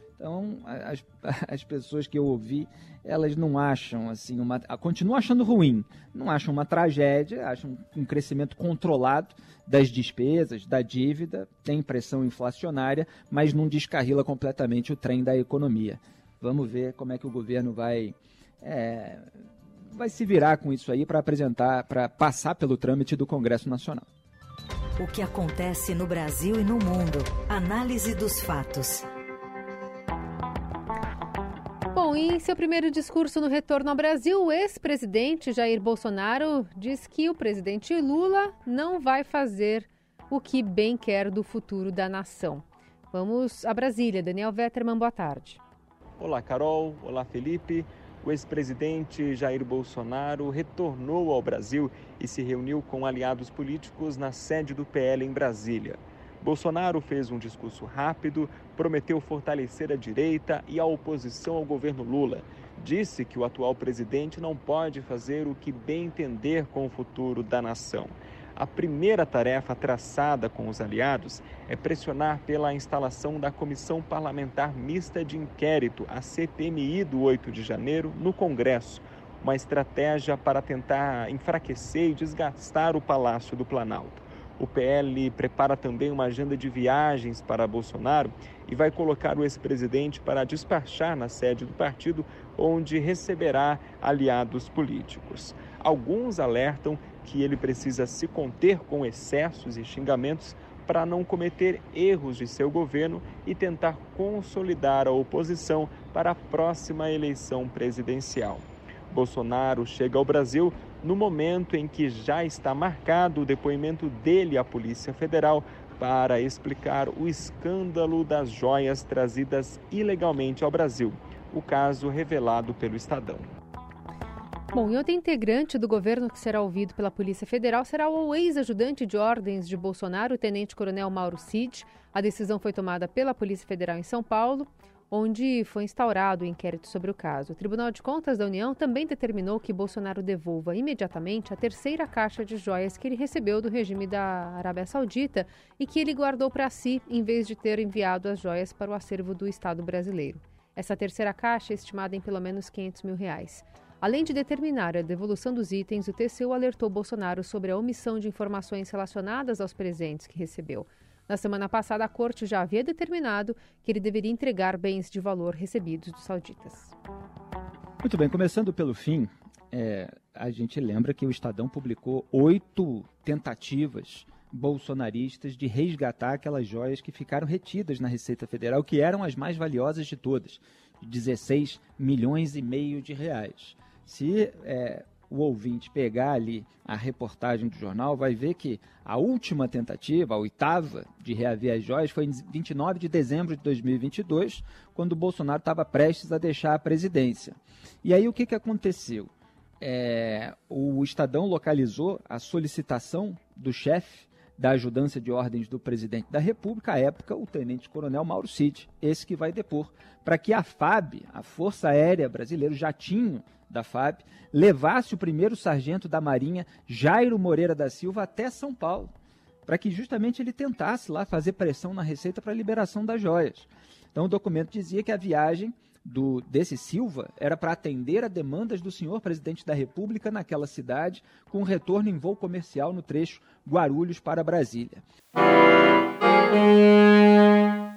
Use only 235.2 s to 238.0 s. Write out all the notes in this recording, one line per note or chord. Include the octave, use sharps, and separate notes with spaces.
C#3 E3 G3 B3 E4 F4
F3 G3 A#3 G#4
G#3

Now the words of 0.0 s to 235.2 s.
Então, as, as pessoas que eu ouvi, elas não acham assim, uma, continuam achando ruim, não acham uma tragédia, acham um crescimento controlado das despesas, da dívida, tem pressão inflacionária, mas não descarrila completamente o trem da economia. Vamos ver como é que o governo vai é, vai se virar com isso aí para apresentar, para passar pelo trâmite do Congresso Nacional. O que acontece no Brasil e no mundo? Análise dos fatos. Bom, em seu primeiro discurso no retorno ao Brasil, o ex-presidente Jair Bolsonaro diz que o presidente Lula não vai fazer o que bem quer do futuro da nação. Vamos a Brasília. Daniel Vetterman, boa tarde. Olá, Carol. Olá, Felipe. O ex-presidente Jair Bolsonaro retornou ao Brasil e se reuniu com aliados políticos na sede do PL em Brasília. Bolsonaro fez um discurso rápido, prometeu fortalecer a direita e a oposição ao governo Lula. Disse que o atual presidente não pode fazer o que bem entender com o futuro da nação. A primeira tarefa traçada com os aliados é pressionar pela instalação da Comissão Parlamentar Mista de Inquérito, a CPMI do 8 de janeiro, no Congresso. Uma estratégia para tentar enfraquecer e desgastar o Palácio do Planalto. O PL prepara também uma agenda de viagens para Bolsonaro e vai colocar o ex-presidente para despachar na sede do partido, onde receberá aliados políticos. Alguns alertam que ele precisa se conter com excessos e xingamentos para não cometer erros de seu governo e tentar consolidar a oposição para a próxima eleição presidencial. Bolsonaro chega ao Brasil no momento em que já está marcado o depoimento dele à Polícia Federal para explicar o escândalo das joias trazidas ilegalmente ao Brasil, o caso revelado pelo Estadão. Bom, e outro integrante do governo que será ouvido pela Polícia Federal será o ex-ajudante de ordens de Bolsonaro, o tenente-coronel Mauro Cid. A decisão foi tomada pela Polícia Federal em São Paulo onde foi instaurado o inquérito sobre o caso. O Tribunal de Contas da União também determinou que Bolsonaro devolva imediatamente a terceira caixa de joias que ele recebeu do regime da Arábia Saudita e que ele guardou para si, em vez de ter enviado as joias para o acervo do Estado brasileiro. Essa terceira caixa é estimada em pelo menos 500 mil reais. Além de determinar a devolução dos itens, o TCU alertou Bolsonaro sobre a omissão de informações relacionadas aos presentes que recebeu. Na semana passada, a corte já havia determinado que ele deveria entregar bens de valor recebidos dos sauditas. Muito bem, começando pelo fim, é, a gente lembra que o Estadão publicou oito tentativas bolsonaristas de resgatar aquelas joias que ficaram retidas na Receita Federal, que eram as mais valiosas de todas, 16 milhões e meio de reais. Se é, o ouvinte pegar ali a reportagem do jornal, vai ver que a última tentativa, a oitava, de reaver as joias foi em 29 de dezembro de 2022, quando o Bolsonaro estava prestes a deixar a presidência. E aí o que, que aconteceu? É, o Estadão localizou a solicitação do chefe da ajudância de ordens do presidente da República, à época, o tenente-coronel Mauro Cid, esse que vai depor, para que a FAB, a Força Aérea Brasileira, o jatinho da FAB, levasse o primeiro sargento da Marinha, Jairo Moreira da Silva, até São Paulo, para que justamente ele tentasse lá fazer pressão na Receita para a liberação das joias. Então o documento dizia que a viagem do, desse Silva era para atender a demandas do senhor presidente da República naquela cidade, com retorno em voo comercial no trecho Guarulhos para Brasília.